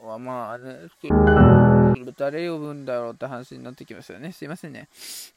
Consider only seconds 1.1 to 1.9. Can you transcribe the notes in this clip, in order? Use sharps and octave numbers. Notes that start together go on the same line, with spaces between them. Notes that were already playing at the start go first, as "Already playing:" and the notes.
Already playing: D#2 D#3 G#3
F#6
E1 E2 B2 E6